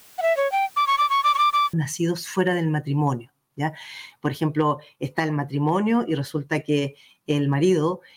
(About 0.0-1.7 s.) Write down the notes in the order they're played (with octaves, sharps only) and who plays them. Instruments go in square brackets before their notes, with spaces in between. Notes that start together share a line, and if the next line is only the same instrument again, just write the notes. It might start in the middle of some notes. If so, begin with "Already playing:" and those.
[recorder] F#5
E5
C#5
G5
D6
C#6
D6
C#6
D6
C#6
D6
D6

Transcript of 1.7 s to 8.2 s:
nacidos fuera del matrimonio. Por ejemplo, está el matrimonio y resulta que el marido